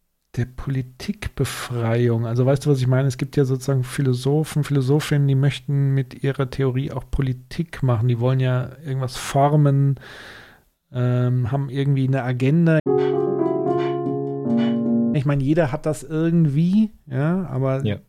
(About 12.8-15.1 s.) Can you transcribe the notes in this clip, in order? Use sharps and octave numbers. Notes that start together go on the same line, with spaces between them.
C#3 F#4 G#4
F4 G4
G3
E4 F#4
C#3 F4
C#3
A#2
A#2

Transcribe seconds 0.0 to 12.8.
der Politikbefreiung? Also weißt du, was ich meine? Es gibt ja sozusagen Philosophen, Philosophinnen, die möchten mit ihrer Theorie auch Politik machen. Die wollen ja irgendwas formen, ähm, haben irgendwie eine Agenda.